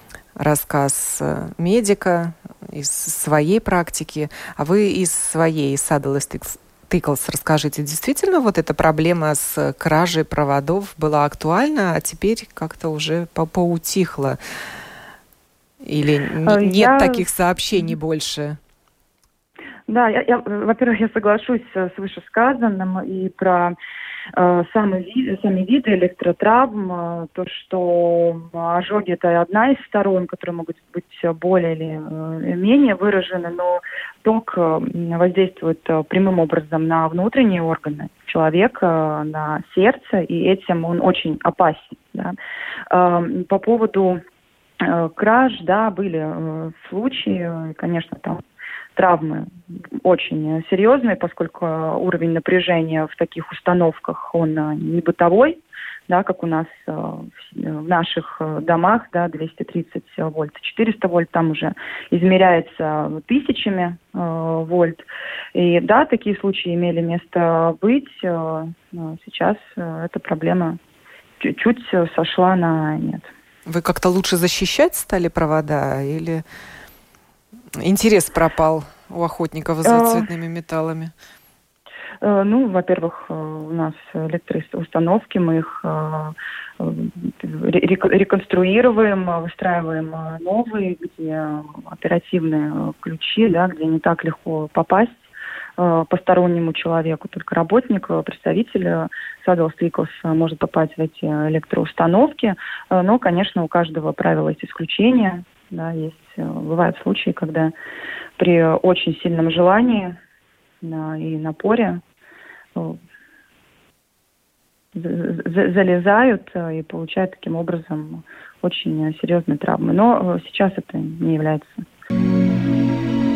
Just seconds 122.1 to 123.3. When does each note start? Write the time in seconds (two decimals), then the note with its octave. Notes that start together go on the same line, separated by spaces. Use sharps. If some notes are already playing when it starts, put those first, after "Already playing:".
Already playing: A#2 F#3 A#3 C#4 C#6
122.38 B2 A#3 C#4 E4 B5
122.66 A#5
122.96 B5